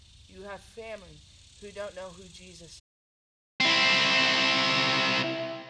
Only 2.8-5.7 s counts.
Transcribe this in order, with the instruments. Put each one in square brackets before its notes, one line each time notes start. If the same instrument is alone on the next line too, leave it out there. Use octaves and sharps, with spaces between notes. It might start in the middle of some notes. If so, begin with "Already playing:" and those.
[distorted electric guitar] C4 E4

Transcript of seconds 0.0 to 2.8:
You have family who don't know who Jesus